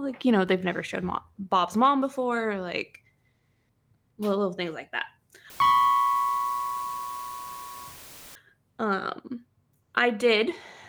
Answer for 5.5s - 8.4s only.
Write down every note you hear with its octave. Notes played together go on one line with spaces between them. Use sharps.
B5 C#6